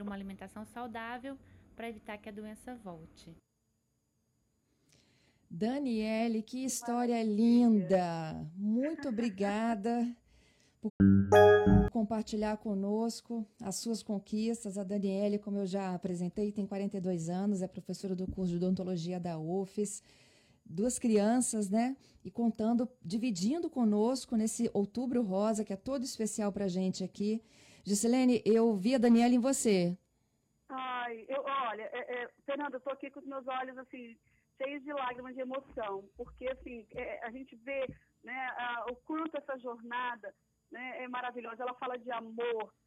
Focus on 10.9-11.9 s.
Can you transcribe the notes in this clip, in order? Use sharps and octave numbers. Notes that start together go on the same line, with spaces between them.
G2
G#4 D#5 F#5 G#5 G#6
A1 G2